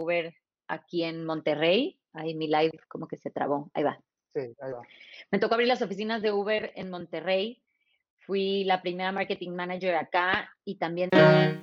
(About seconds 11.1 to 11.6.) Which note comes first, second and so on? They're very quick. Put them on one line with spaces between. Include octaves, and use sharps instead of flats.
F#3 D#4 D#3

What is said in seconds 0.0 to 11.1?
Uber aquí en Monterrey. Ahí mi live como que se trabó. Ahí va. Sí, ahí va. Me tocó abrir las oficinas de Uber en Monterrey fui la primera marketing manager acá y también